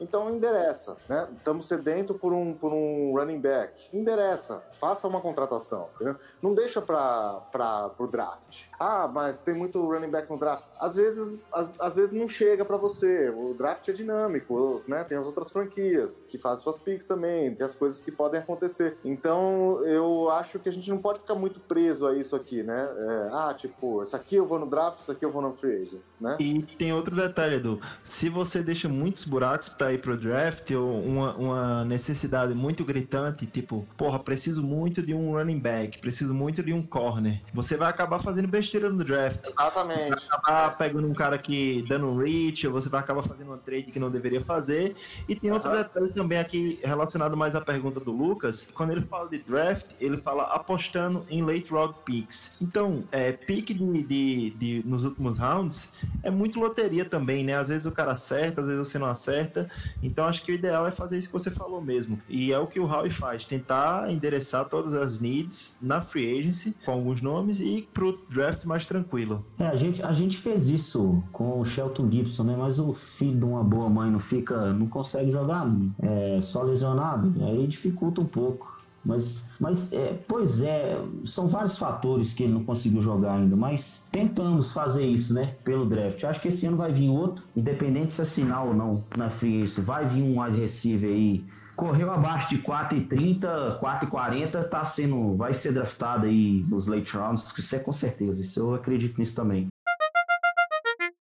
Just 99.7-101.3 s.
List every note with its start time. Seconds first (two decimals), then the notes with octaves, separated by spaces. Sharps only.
99.87 F5
100.01 D#5
100.15 F5
100.29 F5
100.44 F5
100.57 F5
100.72 D#5
100.85 A#4
101.00 F4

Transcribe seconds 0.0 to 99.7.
Então endereça, né? Estamos sedento por um, por um running back. Endereça. Faça uma contratação. Entendeu? Não deixa para o draft. Ah, mas tem muito running back no draft. Às vezes, às, às vezes não chega para você. O draft é dinâmico, né? Tem as outras franquias que fazem suas picks também, tem as coisas que podem acontecer. Então, eu acho que a gente não pode ficar muito preso a isso aqui, né? É, ah, tipo, isso aqui eu vou no draft, isso aqui eu vou no free agents, né? E tem outro detalhe, Edu. Se você deixa muitos buracos para ir pro draft ou uma, uma necessidade muito gritante, tipo, porra, preciso muito de um running back, preciso muito de um corner, você vai acabar fazendo besteira no draft. Exatamente. Vai acabar pegando um cara que dando um reach, ou você vai acabar fazendo uma trade que não deveria fazer. E tem outro Aham. detalhe também aqui relacionado mais à pergunta do Lucas. Quando ele fala de draft, ele fala apostando em late round picks. Então, é, pick de, de, de- nos últimos rounds é muito loteria também, né? Às vezes o cara acerta, às vezes você não acerta. Então, acho que o ideal é fazer isso que você falou mesmo. E é o que o Howie faz, tentar endereçar todas as needs na free agency, com alguns nomes, e pro draft mais tranquilo. É, a gente, a gente fez isso com o Shelton Gibson, né? Mas o filho de uma boa mãe não fica, não consegue jogar, é, só lesionado, aí dificulta um pouco. Mas, mas é, pois é, são vários fatores que ele não conseguiu jogar ainda, mas tentamos fazer isso, né? Pelo draft. Eu acho que esse ano vai vir outro, independente se assinar ou não na free agency, vai vir um wide receiver aí. Correu abaixo de 4,30, 4,40, tá sendo, vai ser draftado aí nos late rounds, isso é com certeza, isso eu acredito nisso também.